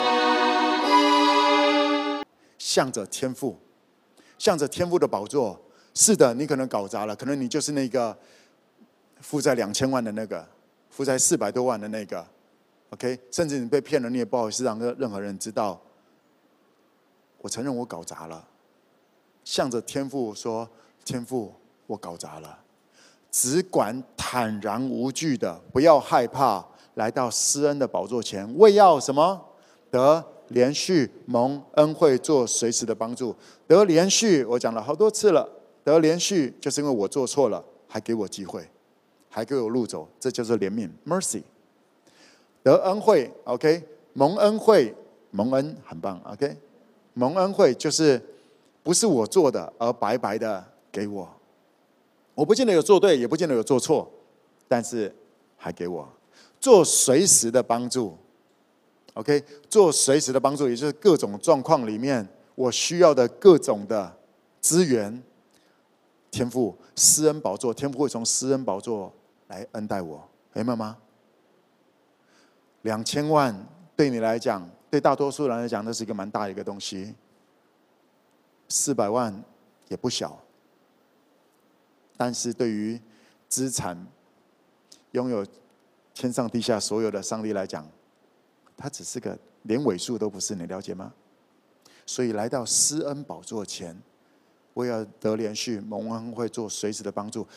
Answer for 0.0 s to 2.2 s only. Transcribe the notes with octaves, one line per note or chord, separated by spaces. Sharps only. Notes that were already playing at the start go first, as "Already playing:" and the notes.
Already playing: B3 D#4 F#4
D4 G#4 B5